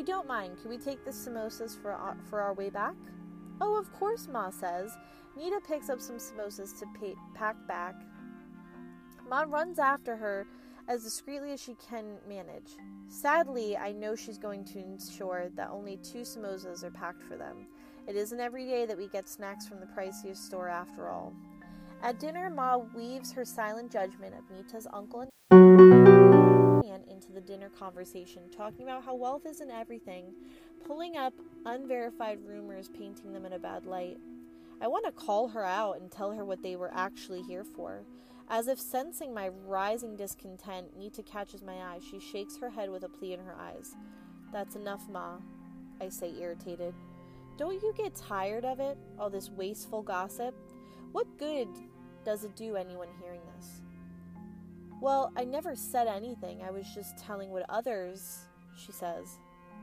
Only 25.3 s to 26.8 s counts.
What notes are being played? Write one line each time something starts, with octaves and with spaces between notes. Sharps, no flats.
F#3 F#4
F#4
B2
G4
D4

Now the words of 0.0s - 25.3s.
don't mind, can we take the samosas for our, for our way back? Oh, of course, Ma says. Nita picks up some samosas to pay, pack back. Ma runs after her as discreetly as she can manage. Sadly, I know she's going to ensure that only two samosas are packed for them. It isn't every day that we get snacks from the priciest store after all. At dinner, Ma weaves her silent judgment of Nita's uncle and